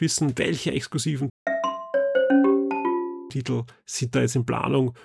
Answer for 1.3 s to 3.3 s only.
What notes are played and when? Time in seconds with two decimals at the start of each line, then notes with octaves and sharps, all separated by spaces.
1.47 E5
1.64 C6
1.94 C#5
2.15 C5
2.30 C#4
2.44 G4
2.71 A5
2.85 F4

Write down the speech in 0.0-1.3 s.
wissen, welche exklusiven